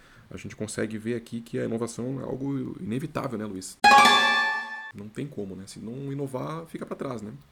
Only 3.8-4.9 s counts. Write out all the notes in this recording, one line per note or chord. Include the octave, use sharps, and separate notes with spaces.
G#5
C#5
D6
A5